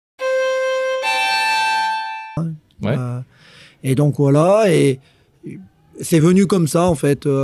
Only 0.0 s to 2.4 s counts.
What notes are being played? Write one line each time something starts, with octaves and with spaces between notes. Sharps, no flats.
C5
G5 A5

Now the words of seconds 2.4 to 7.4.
hein. Ouais. Et donc, voilà. Et c'est venu comme ça, en fait.